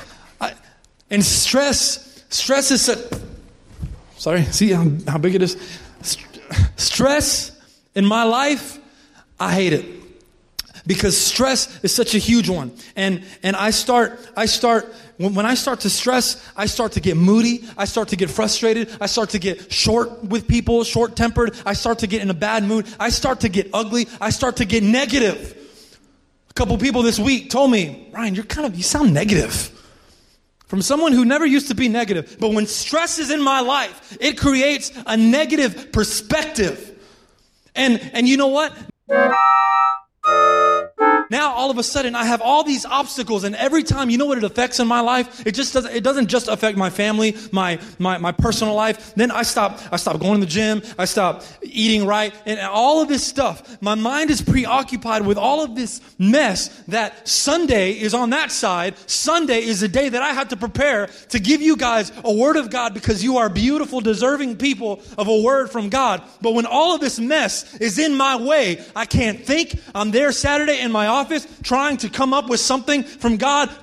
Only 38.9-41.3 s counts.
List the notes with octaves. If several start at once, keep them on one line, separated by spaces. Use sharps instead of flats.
E3 A3 B3 C4 C5 C#5
G5 A#5 D6 E6
F2 A4 D5 D#5 F5 D#6
C4 D4 D#4 G#4 A4